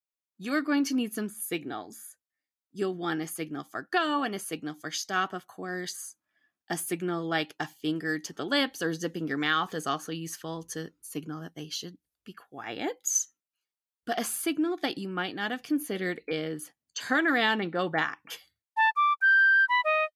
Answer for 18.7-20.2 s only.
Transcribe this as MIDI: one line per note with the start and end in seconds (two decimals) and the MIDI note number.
18.77 18.90 81
18.96 19.13 86
19.22 19.65 91
19.69 19.81 83
19.84 20.04 75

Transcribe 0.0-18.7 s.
You're going to need some signals. You'll want a signal for go and a signal for stop, of course. A signal like a finger to the lips or zipping your mouth is also useful to signal that they should be quiet. But a signal that you might not have considered is turn around and go back.